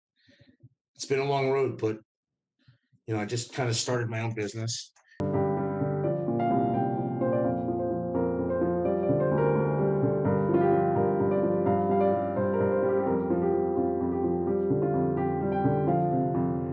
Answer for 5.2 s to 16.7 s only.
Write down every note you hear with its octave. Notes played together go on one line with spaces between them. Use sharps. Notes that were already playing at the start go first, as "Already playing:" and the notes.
Already playing: G2 D3 G3
G2 G4
G3
D3
F3 D5
A#2
F5
C2
C2 G5
F3
A#2 C5
D5
F2 F5
F3
C5
F3
F2 A#4
F2
C5
F3
G3 D5
D5
D3
C5
D2
A#4
D2
G3
D3
G2 A#4
F3
F4
G4
F3
G2 A#4
G2
D5
F3
G2 F5
G3 F5
D5
G3
G2 C5
A#4
G2
C5
G3
G4
G4
F2 A#4
F3
G4
F3
F2 F4
F2
G4
F3
G3 G4
D3
F4
F2
F2 G4
G3
G5
D3
F3 F5
C3
F2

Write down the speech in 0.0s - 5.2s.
it's been a long road, but you know, I just kind of started my own business.